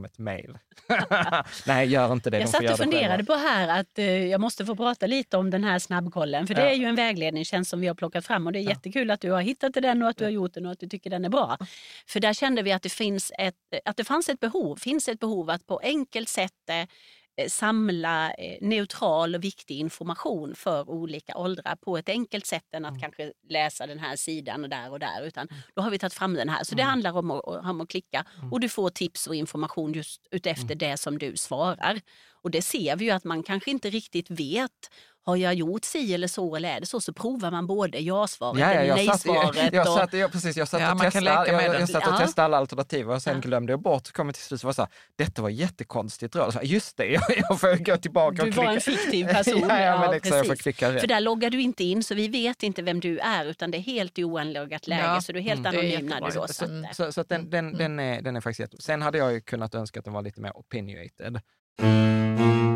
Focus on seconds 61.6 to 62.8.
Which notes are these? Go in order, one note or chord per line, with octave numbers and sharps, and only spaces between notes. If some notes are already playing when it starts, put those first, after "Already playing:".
A2
A#2